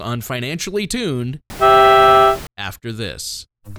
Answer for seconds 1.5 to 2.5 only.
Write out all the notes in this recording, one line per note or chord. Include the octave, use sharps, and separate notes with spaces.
G4 E5